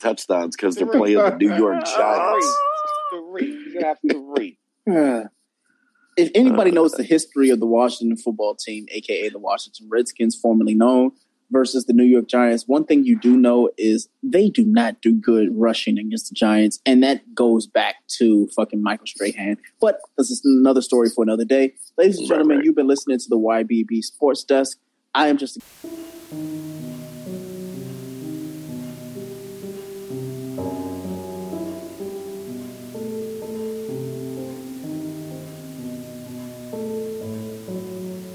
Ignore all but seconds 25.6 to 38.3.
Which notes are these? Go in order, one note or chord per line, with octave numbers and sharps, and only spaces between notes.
E4
D#3
B2
F#3
C3
D#3
B2
G3
G3
C3
F#2
F#3
E4
G3
B2
A3
A3
C3
C4
D#3
C4
B2
B2
A3
A2
F#3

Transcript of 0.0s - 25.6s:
touchdowns because they're playing the New York Giants. Three. He's going to have three. if anybody uh, knows the history of the Washington football team, aka the Washington Redskins, formerly known, versus the New York Giants, one thing you do know is they do not do good rushing against the Giants, and that goes back to fucking Michael Strahan. But this is another story for another day. Ladies and gentlemen, you've been listening to the YBB Sports Desk. I am just a